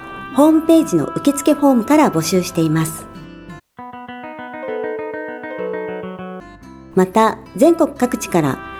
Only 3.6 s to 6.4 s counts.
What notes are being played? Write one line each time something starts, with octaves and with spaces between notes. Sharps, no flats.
B3
B3
B3
D#4
B3
D#4
C5
B3 A4 B4
D#4
D#4
D#4
B3
D#4
C5
F#3 A4 B4
D#4
F#3
F#3
F#3